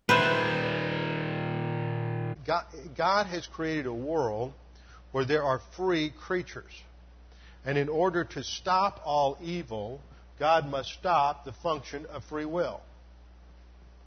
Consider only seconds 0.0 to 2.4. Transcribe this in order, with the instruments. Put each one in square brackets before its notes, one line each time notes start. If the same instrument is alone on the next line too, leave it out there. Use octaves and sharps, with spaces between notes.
[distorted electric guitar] A#2 D#3 [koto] B4 C5 E5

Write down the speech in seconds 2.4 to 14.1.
God has created a world where there are free creatures. And in order to stop all evil, God must stop the function of free will.